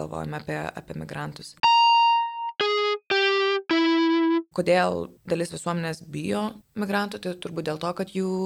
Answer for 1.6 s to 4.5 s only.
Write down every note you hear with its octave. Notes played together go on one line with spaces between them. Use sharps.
A#5
G#4
G4
E4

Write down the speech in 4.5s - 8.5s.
Kodėl dalis visuomenės bijo migrantų, tai turbūt dėl to, kad jų,